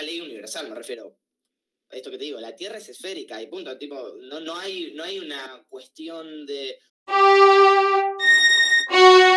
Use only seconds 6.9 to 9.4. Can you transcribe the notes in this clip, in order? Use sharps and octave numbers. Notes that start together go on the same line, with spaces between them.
G4
A#6
F#4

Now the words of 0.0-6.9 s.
ley universal me refiero, a esto que te digo, la Tierra es esférica y punto, tipo, no, no, hay, no hay una cuestión de,